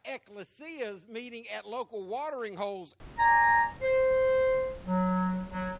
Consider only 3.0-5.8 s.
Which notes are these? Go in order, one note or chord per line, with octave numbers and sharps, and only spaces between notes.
D5 G#5 A#5
C5
F#3
F#3